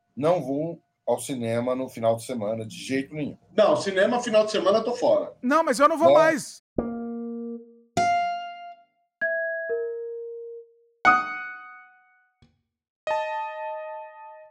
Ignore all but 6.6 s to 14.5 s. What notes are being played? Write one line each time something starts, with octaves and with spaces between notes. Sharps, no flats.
A#3
F5
E5 G#6
A#4
F#5 D#6
D#5 A5